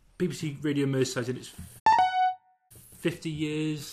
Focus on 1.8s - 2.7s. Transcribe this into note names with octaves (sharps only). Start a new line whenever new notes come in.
A5
A#5
F#5